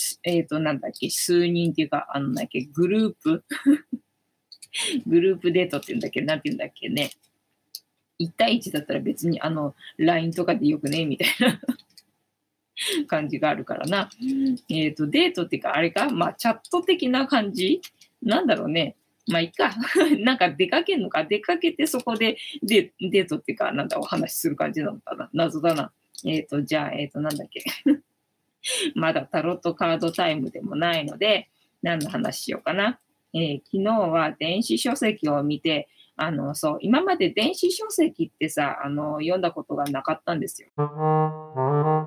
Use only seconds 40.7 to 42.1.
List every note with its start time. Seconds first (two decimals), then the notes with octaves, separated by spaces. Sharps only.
40.78 D3
40.93 D#3
41.55 C3
41.69 D3
41.83 D#3